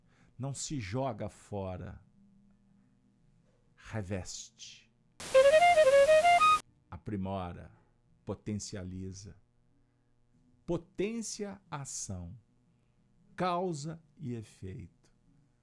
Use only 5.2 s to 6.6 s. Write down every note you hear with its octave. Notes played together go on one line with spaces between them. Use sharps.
C5
C#5
D#5
F5
D#5
C5
C#5
D#5
F5
D#6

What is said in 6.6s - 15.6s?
aprimora, potencializa. Potência, ação, causa e efeito